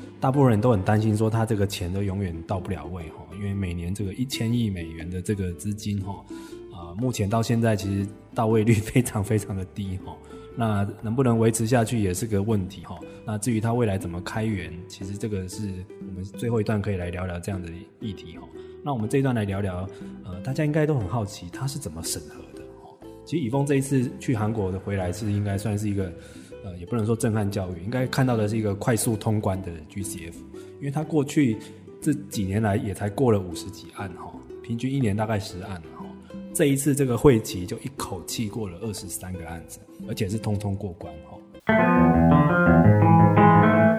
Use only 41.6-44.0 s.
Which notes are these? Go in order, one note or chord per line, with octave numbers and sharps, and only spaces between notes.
A3
F3 B3
E2
E2
D3
F3
E2
G#2
E3
G#2
E3 G#3
G#2
A3
E3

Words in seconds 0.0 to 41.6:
大部分人都很担心说，他这个钱都永远到不了位哈，因为每年这个一千亿美元的这个资金哈。目前到现在其实到位率 非常非常的低哈，那能不能维持下去也是个问题哈。那至于它未来怎么开源，其实这个是我们最后一段可以来聊聊这样的议题哈。那我们这一段来聊聊，呃，大家应该都很好奇它是怎么审核的哈。其实以峰这一次去韩国的回来是应该算是一个，呃，也不能说震撼教育，应该看到的是一个快速通关的 GCF，因为它过去这几年来也才过了五十几案哈，平均一年大概十案。这一次这个会期就一口气过了二十三个案子，而且是通通过关哈。